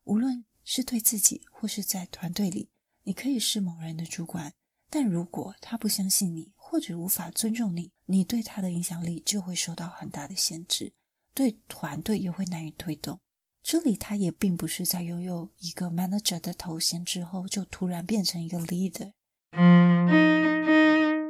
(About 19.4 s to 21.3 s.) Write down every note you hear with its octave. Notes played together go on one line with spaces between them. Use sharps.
F3
D#4
D#4